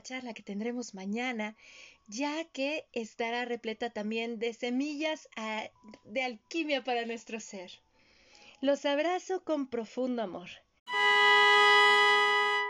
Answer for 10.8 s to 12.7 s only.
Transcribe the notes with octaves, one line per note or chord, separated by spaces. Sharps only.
G#4 B5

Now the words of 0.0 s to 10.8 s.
charla que tendremos mañana, ya que estará repleta también de semillas ah, de alquimia para nuestro ser. Los abrazo con profundo amor.